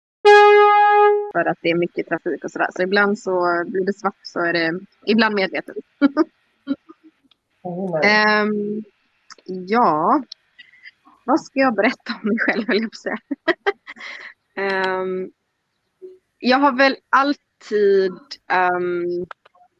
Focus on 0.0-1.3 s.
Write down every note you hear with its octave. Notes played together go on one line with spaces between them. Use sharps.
G#4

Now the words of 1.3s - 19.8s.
för att det är mycket trafik och sådär. Så ibland så blir det svart så är det ibland medvetet. um, ja, vad ska jag berätta om mig själv höll jag på säga. um, jag har väl alltid um,